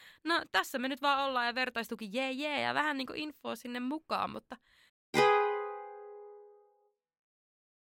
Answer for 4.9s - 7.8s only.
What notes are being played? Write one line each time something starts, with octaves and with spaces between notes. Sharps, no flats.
G#4 B4 C5 G5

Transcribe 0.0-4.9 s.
no tässä me nyt vaan ollaan ja vertaistuki jee jee ja vähän niin kuin infoa sinne mukaan, mutta